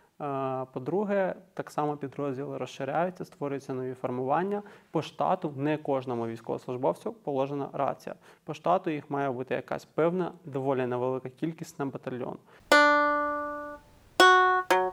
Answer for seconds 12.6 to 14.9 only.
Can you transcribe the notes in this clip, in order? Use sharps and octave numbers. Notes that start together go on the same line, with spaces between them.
D4
F#4
F#3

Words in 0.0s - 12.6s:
Е, По-друге, так само підрозділи розширяються, створюються нові формування. По штату не кожному військовослужбовцю положена рація. По штату їх має бути якась певна, доволі невелика кількість на батальйон.